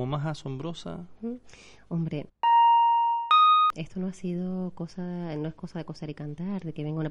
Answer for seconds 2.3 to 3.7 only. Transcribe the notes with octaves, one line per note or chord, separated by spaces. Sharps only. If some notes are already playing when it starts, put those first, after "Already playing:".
A#5
D#6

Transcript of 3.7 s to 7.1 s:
esto no ha sido cosa, no es cosa de coser y cantar, de que venga una